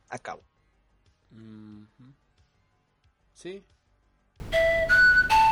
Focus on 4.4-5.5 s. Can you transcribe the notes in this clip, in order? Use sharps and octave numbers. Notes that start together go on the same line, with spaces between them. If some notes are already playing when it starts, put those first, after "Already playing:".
E5
F#6
A5